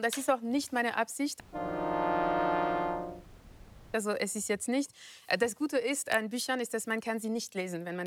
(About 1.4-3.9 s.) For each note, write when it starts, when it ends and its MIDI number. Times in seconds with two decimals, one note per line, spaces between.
1.54 3.20 51
1.54 3.20 53
1.54 3.20 54
1.54 3.20 62
1.54 3.20 63
1.54 3.20 65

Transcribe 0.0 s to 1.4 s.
Und das ist auch nicht meine Absicht.